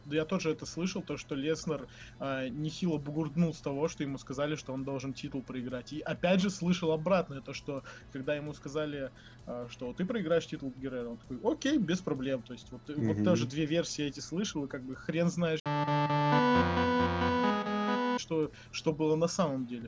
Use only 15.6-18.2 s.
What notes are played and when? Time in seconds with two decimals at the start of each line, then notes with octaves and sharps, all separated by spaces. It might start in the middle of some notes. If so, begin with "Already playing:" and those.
15.66 D3
15.87 D3
16.10 D3
16.32 B3
16.55 F2
16.77 B3
16.99 F2
17.21 B3
17.43 G#3
17.66 G#3
17.88 B3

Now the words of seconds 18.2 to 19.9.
что, что было на самом деле.